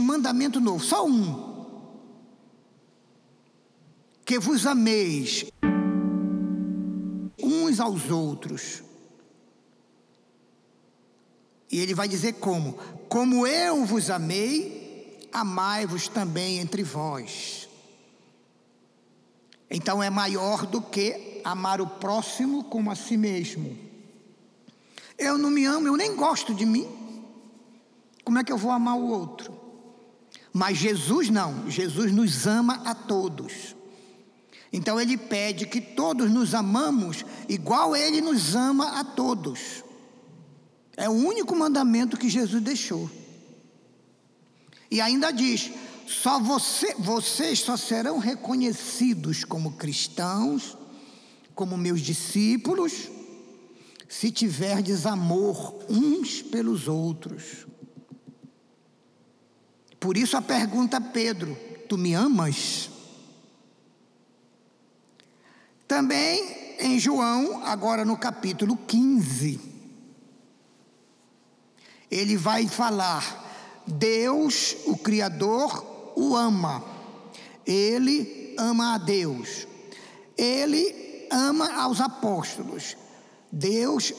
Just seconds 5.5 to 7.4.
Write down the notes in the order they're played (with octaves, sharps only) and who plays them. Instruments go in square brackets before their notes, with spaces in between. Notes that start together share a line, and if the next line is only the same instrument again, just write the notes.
[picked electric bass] F#3 G3 A3 D4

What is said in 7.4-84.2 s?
uns aos outros. E ele vai dizer como: Como eu vos amei, amai-vos também entre vós. Então é maior do que amar o próximo como a si mesmo. Eu não me amo, eu nem gosto de mim. Como é que eu vou amar o outro? Mas Jesus não, Jesus nos ama a todos. Então ele pede que todos nos amamos igual ele nos ama a todos. É o único mandamento que Jesus deixou. E ainda diz: só você, vocês só serão reconhecidos como cristãos, como meus discípulos, se tiverdes amor uns pelos outros. Por isso a pergunta Pedro: Tu me amas? Também em João, agora no capítulo 15, ele vai falar: Deus, o Criador, o ama. Ele ama a Deus. Ele ama aos apóstolos. Deus